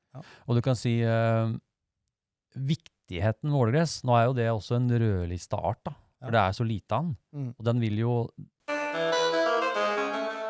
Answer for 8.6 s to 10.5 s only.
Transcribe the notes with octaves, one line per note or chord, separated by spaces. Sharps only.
D4
E3
B4
E4
A#3
C5
G#3
C#4
A3
A3